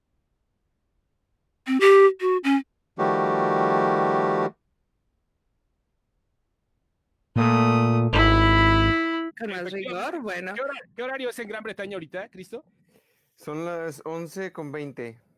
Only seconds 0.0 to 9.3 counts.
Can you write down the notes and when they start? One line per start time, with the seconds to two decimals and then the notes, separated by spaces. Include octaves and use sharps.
1.67 C4
1.80 G4
2.21 F#4
2.44 C#4
2.98 D#3 F3 G3 A3 F#4 G4
7.36 A#2 A3 D#6
8.13 G#1 E4 B5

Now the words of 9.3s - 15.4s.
Con más rigor, bueno. ¿Qué, horario es en Gran Bretaña ahorita, Cristo? Son las 11 con 20.